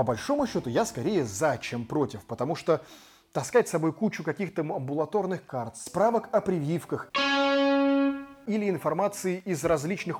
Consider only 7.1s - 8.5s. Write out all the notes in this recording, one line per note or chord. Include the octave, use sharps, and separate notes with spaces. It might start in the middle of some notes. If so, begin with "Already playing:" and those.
C#4 C#5